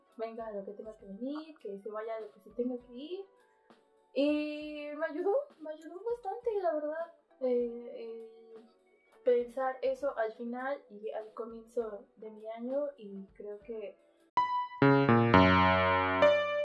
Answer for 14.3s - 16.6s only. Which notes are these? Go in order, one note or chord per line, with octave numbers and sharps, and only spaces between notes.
B5
C#3
A#2
F#2
D5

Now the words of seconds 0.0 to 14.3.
venga lo que tenga que venir, que se vaya lo que se tenga que ir. Y me ayudó, me ayudó bastante, la verdad, eh, eh, pensar eso al final y al comienzo de mi año y creo que